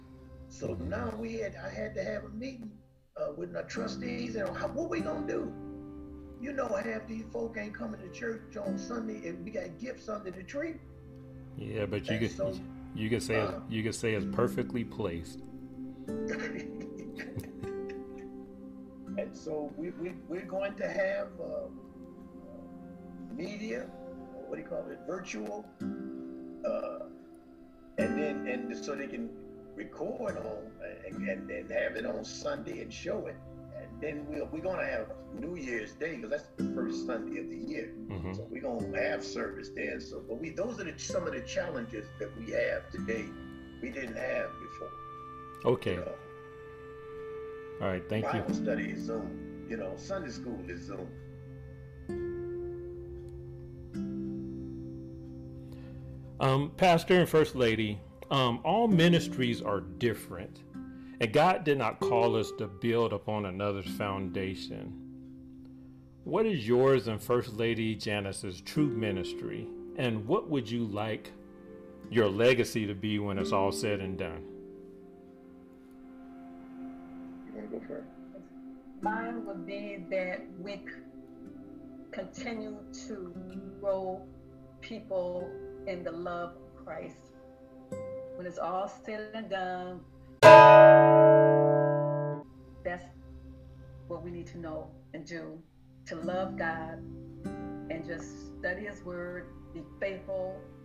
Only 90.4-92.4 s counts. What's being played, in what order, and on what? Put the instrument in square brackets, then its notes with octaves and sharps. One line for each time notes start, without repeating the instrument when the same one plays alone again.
[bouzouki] D3 E4 D#5 A5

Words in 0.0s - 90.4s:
So now we had I had to have a meeting uh, with our trustees and how, what we gonna do? You know, half these folk ain't coming to church on Sunday, and we got gifts under the tree. Yeah, but you could so, you could say uh, you could say it's perfectly placed. and so we, we, we're going to have uh, media, what do you call it, virtual, uh, and then and so they can record on and, and, and have it on Sunday and show it. And then we'll, we're going to have New Year's Day because that's the first Sunday of the year. Mm-hmm. So we're going to have service then. So, but we those are the, some of the challenges that we have today. We didn't have before. Okay. You know? All right, thank Bible you. Bible study is Zoom. You know, Sunday school is Zoom. Um, Pastor and First Lady, um, all ministries are different, and God did not call us to build upon another's foundation. What is yours and First Lady Janice's true ministry, and what would you like your legacy to be when it's all said and done? Mine would be that we continue to grow people in the love of Christ. When it's all said and done,